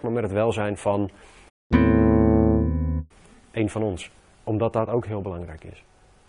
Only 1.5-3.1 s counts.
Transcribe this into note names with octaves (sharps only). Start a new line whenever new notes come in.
D#2 A2 B3 C4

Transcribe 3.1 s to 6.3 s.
een van ons. Omdat dat ook heel belangrijk is.